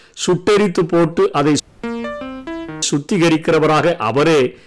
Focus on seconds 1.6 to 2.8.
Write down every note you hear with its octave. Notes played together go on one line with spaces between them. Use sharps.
A#3
D5
C4
E4
D#3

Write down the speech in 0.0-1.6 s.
சுட்டெரித்து போட்டு அதை